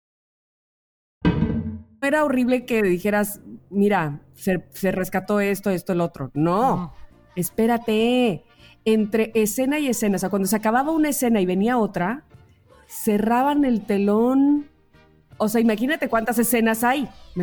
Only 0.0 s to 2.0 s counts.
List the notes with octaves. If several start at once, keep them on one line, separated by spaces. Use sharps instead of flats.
F3
D#3
A3
F2